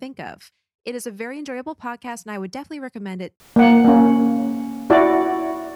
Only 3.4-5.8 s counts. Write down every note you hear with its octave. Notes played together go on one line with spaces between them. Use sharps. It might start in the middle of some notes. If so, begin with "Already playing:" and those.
A#3 F#5
A#3 C#4
E4 F#4 D5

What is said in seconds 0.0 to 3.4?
think of. It is a very enjoyable podcast, and I would definitely recommend it